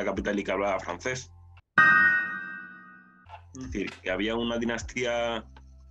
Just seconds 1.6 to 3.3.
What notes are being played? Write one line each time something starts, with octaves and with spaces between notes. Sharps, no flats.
D#6 F#6 G6 A#6 E7